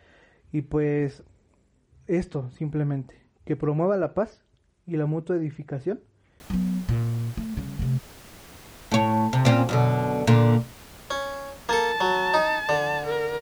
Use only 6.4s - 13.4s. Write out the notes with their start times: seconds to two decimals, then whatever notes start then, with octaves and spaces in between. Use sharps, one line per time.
6.50 F#3 B3
6.89 A#2
7.37 A3
7.57 C#3 G3
7.79 C3 A3
8.92 A2 C#5
9.33 C3
9.45 A#2 C4 C#4
9.69 F#2 B2 D3
10.27 A#2 D3
11.11 C#4
11.69 A#3 A4 A5
12.01 F#3
12.34 D#4
12.69 D3
13.07 A#4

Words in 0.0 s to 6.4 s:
Y pues esto simplemente, que promueva la paz y la mutua edificación